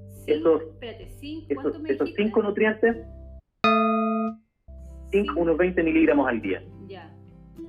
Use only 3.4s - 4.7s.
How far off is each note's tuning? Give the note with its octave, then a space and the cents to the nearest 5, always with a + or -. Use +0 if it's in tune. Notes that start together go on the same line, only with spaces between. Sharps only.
A3 +0 F5 -40 D#6 -5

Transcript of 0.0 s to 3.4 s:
esos, espérate, esos, esos cinco nutrientes,